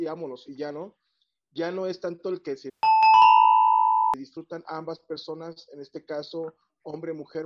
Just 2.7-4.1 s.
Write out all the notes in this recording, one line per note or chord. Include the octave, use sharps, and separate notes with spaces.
A5
A5
B5
A#5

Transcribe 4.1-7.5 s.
disfrutan ambas personas, en este caso hombre, mujer,